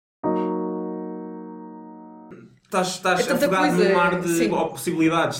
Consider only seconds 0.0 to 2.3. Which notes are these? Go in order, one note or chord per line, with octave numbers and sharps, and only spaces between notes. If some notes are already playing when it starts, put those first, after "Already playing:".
F#3 A#3 D#4 F#4 D#5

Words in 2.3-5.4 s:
Estás, estás É afogado coisa, num mar de sim. possibilidades.